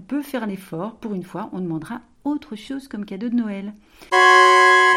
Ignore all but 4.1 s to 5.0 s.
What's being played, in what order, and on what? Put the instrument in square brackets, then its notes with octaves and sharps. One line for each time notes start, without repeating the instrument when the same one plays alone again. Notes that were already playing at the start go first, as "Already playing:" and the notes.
[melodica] F#4 C#5 B5 C6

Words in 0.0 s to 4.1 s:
peut faire l'effort, pour une fois, on demandera autre chose comme cadeau de Noël.